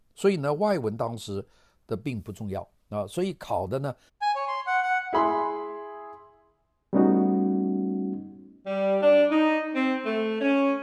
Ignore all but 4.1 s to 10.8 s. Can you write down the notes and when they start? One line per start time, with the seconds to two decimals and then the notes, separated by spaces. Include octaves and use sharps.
4.22 G#5
4.35 C#5
4.48 C6
4.67 F#5
4.83 F#5
5.13 E4 G#4 B5 C6
6.93 G3 A3 B3 C#4 D#4 F#4
8.67 G3
9.01 D4
9.30 D#4
9.74 C4
10.05 A3
10.41 C#4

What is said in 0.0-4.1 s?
所以呢，外文当时的并不重要啊，所以考的呢